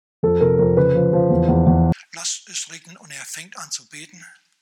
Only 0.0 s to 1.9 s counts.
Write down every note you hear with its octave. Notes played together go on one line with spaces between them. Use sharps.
F2 A4
C3 A#4
F2 A#4
C#3 B4
F3
F3
E2
E2
E2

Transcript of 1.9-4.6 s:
lass es regnen. Und er fängt an zu beten.